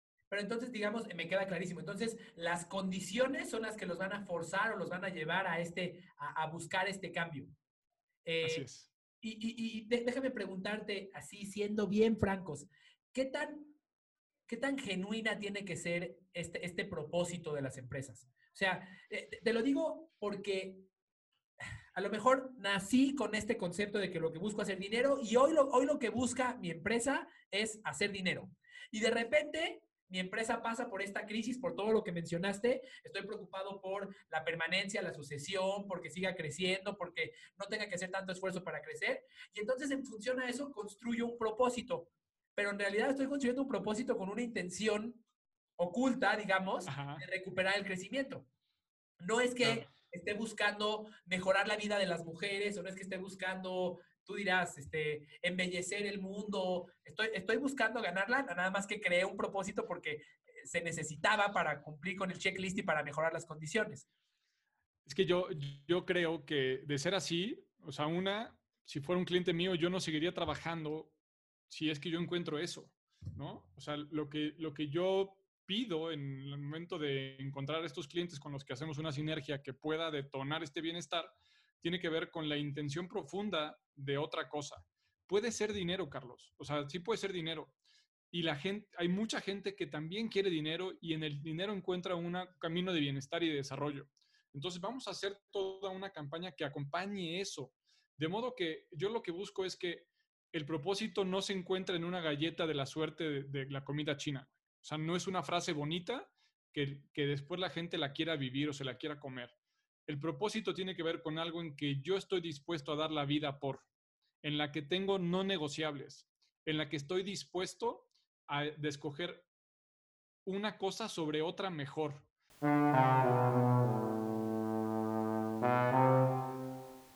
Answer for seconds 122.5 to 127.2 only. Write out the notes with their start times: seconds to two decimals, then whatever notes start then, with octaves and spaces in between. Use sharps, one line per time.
122.62 D3
122.93 C3
123.23 B2
123.52 B2
123.82 A2
125.61 B2
125.91 C3